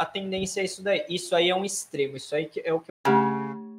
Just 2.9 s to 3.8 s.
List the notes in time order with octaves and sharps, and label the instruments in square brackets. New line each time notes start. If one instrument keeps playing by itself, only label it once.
[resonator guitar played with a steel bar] C#3 [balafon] A3 G4 G#5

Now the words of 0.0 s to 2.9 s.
tendência é isso daí. Isso aí é um extremo, isso aí é o que